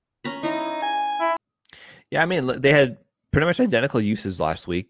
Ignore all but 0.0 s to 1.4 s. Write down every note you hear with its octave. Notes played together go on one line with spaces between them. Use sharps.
C#4 A#5 B5
D#4 E4
G#5
E4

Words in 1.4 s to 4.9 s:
Yeah, I mean they had pretty much identical uses last week.